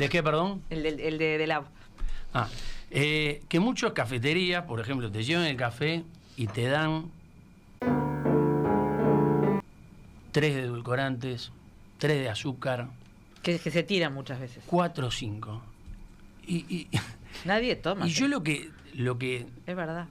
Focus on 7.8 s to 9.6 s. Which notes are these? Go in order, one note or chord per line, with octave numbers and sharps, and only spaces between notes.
B3
D2 A#3
D3 F3 A3
D2 G#3
A3
D3 F3 G#3
G3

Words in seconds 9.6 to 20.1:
tres de edulcorantes, tres de azúcar, que, que se tiran muchas veces. cuatro o cinco. Y, y, Nadie toma. y yo lo que, lo que, Es verdad.